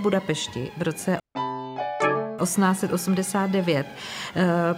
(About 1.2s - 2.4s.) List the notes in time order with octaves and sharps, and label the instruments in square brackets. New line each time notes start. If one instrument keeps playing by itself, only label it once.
[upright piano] C3 A5 B5
D5 F#5 G#5
[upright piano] C#3 F#3 D#4 [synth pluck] A4 D5 G#5
[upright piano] A3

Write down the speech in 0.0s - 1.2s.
v Budapešti v roce